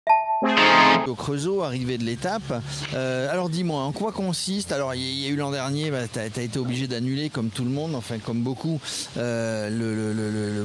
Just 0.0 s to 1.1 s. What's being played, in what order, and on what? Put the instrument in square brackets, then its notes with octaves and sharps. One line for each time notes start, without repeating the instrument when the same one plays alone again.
[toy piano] E5 A5
[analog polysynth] A3 C4 G#4
[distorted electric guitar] C#3 F3 [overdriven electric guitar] D#4